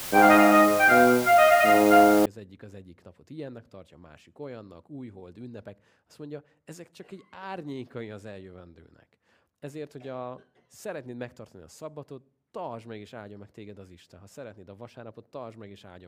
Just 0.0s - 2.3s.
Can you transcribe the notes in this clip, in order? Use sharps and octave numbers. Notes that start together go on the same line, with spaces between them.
G#2 G5
F5
D#5
F5
D#5
G5
B2 F5
F5
D#5
F5
D#5
G#2 F5
F5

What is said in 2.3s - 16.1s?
az egyik az egyik napot ilyennek tartja, a másik olyannak, új hold, ünnepek. Azt mondja, ezek csak egy árnyékai az eljövendőnek. Ezért, hogy a, szeretnéd megtartani a szabbatot, tartsd meg és áldja meg téged az Isten. Ha szeretnéd a vasárnapot, tartsd meg és áldja